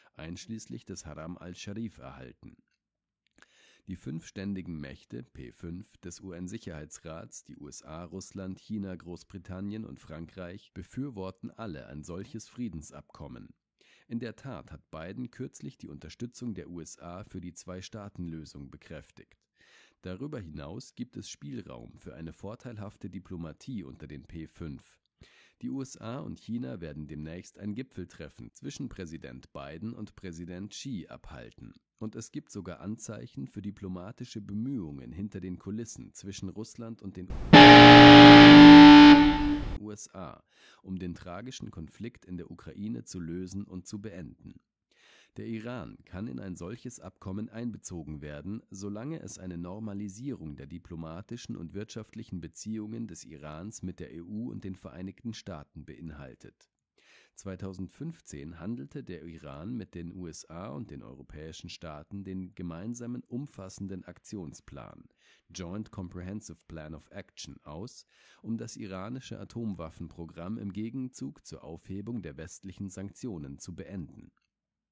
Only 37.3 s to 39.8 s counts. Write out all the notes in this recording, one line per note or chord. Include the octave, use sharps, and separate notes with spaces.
D4 G#4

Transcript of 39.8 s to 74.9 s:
USA, um den tragischen Konflikt in der Ukraine zu lösen und zu beenden. Der Iran kann in ein solches Abkommen einbezogen werden, solange es eine Normalisierung der diplomatischen und wirtschaftlichen Beziehungen des Irans mit der EU und den Vereinigten Staaten beinhaltet 2015 handelte der Iran mit den USA und den europäischen Staaten den gemeinsamen umfassenden Aktionsplan Joint Comprehensive Plan of Action aus, um das iranische Atomwaffenprogramm im Gegenzug zur Aufhebung der westlichen Sanktionen zu beenden.